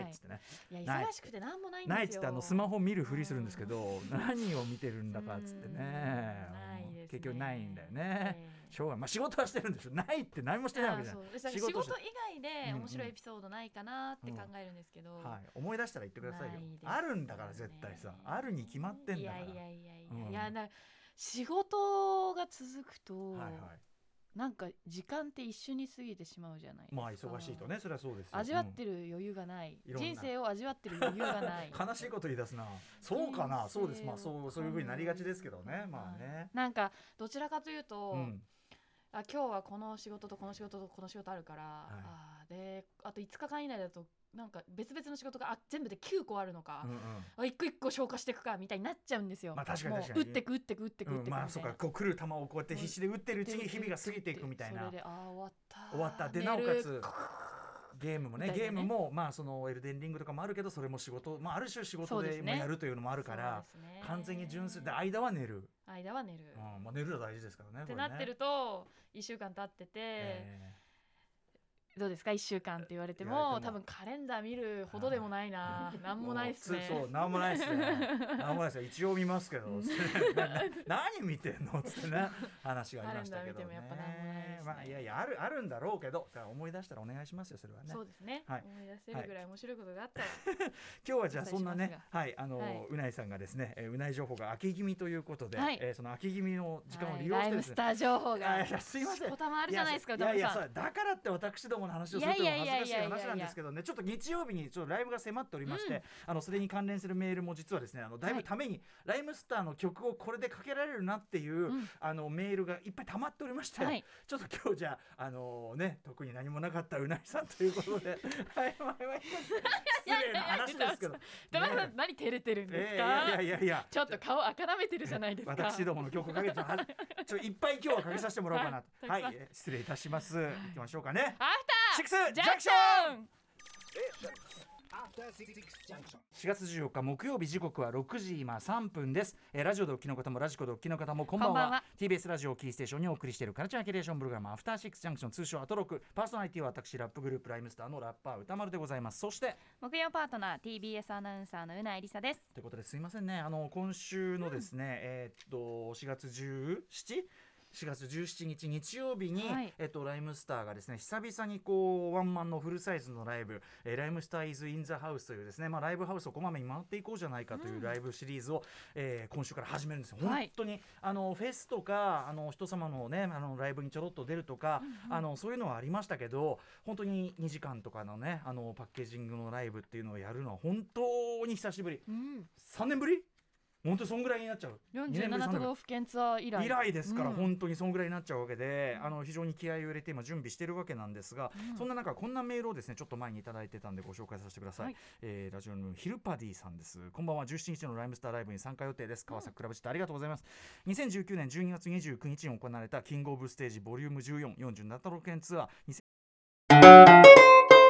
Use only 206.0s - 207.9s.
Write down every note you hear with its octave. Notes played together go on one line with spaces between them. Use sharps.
D3
F#3
F3
C#5
C5
C5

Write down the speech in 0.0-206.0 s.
ないっつってね。いや忙しくてなんもないんですよ。ないっつってあのスマホ見るふりするんですけど、何を見てるんだかっつってね。結局ないんだよね、ええしょうがない。まあ仕事はしてるんでしょないって何もしてないわけじゃない。仕事以外で面白いエピソードないかなって考えるんですけど、はい、思い出したら言ってくださいよ。ね。あるんだから絶対さ。あるに決まってんだから。いやいやいやいや、うん。いやな仕事が続くと、はいはい。なんか時間って一緒に過ぎてしまうじゃないですか。まあ忙しいとね。それはそうですよ。味わってる余裕がない、いろんな。人生を味わってる余裕がない。う ん悲しいこと言い出すな。そうかな。そうです。まあそうそういうふうになりがちですけどね。まあね。なんかどちらかというと、うん あ今日はこの仕事とこの仕事とこの仕事あるから、あーであと5日間以内だとなんか別々の仕事があ全部で9個あるのか、うんうん。あ一個一個消化していくかみたいになっちゃうんですよ。まあ確かに確かに。打ってく打ってく打ってく。うんまあそうかこう来る球をこうやって必死で打ってるうちに日々が過ぎていくみたいな。それであー終わった終わった。でなおかつゲームもねね。ゲームもまあそのエルデンリングとかもあるけどそれも仕事。まあある種仕事でやるというのもあるからね。完全に純粋。で間は寝る。間は寝る、うんまあ寝るのは大事ですからねってなってると1週間経ってて、え どうですか？1週間って言われても多分カレンダー見るほどでもないな。ーなんもないっすね。そうなんもないっすね。なんもないっすよ一応見ますけど何見てんの？つってね。話がありましたけどね。いですね。まあいやいやあるあるんだろうけど思い出したらお願いしますよそれはね。そうですね、はい。思い出せるぐらい面白いことがあったら、今日はじゃあそんなねはいあの、はい。うないさんがですね、えーうない情報が秋気味ということで、はい。えーその秋気味の時間をはい利用してですね、ライムスター情報が。いやすいません。しこたまあるじゃないですかいやいやだからって私どもの話をするというのは恥ずかしい話なんですけどね。ちょっと日曜日にちょっとライブが迫っておりまして、あのそれに関連するメールも実はですねあのだいぶために、ライムスターの曲をこれでかけられるなっていう、ん。あのメールがいっぱい溜まっておりまして、はい。ちょっと今日じゃああのね特に何もなかったうなぎさんということで。はいはいはい失礼な話ですけど、歌丸さんね。何照れてるんですえか、ーいやいやいや。ちょっと顔赤らめてるじゃないですか。私どもの曲かけてはちょいっぱい今日はかけさせてもらおうかなと。ははいい、たくさんえー失礼いたします、行きましょうかね。アフタージャンクシジャンクショョン！After Six Junction. 4月14日木曜日時刻は6時今3分です、えーラジオでお聞きの方もラジコでお聞きの方もこんばんは。こんばんは。TBS ラジオをキーステーションにお送りしているカルチャーキュレーションプログラムアフターシックスジャンクション通称アトロクパーソナリティは私ラップグループライムスターのラッパー歌丸でございます。そして木曜パートナー TBS アナウンサーのうないりさです。ということですいませんね。あの今週のですね、えーっと 4月 17? 4月17日日曜日に、はい。えっと、ライムスターがですね久々にこうワンマンのフルサイズのライブ「えーライムスター・イズ・イン・ザ・ハウス」というですね、まあ、ライブハウスをこまめに回っていこうじゃないかというライブシリーズを、えー今週から始めるんですよ。はい。本当にあのフェスとかあの人様のねあのライブにちょろっと出るとか、あのそういうのはありましたけど本当に2時間とかのねあのパッケージングのライブっていうのをやるのは本当に久しぶり。うん。3年ぶり？本当にそんぐらいになっちゃう。二年ぶり47三年ぶり都道府県ツアー以来。以来ですから、うん。本当にそんぐらいになっちゃうわけで、あの非常に気合を入れて今準備してるわけなんですが、そんな中こんなメールをですねちょっと前にいただいてたんでご紹介させてください、はい。えーラジオのヒルパディさんです。こんばんは。17日のライムスターライブに参加予定です。川崎クラブチットありがとうございます。2019年12月29日に行われたキングオブステージボリューム1447都道府県ツアー。